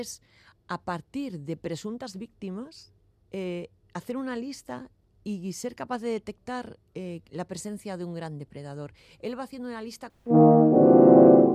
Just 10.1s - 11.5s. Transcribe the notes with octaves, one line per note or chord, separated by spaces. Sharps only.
D#3 A#3
A#2 D3 E3 G3 C4 F#4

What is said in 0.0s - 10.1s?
es a partir de presuntas víctimas eh, hacer una lista y ser capaz de detectar eh, la presencia de un gran depredador. Él va haciendo una lista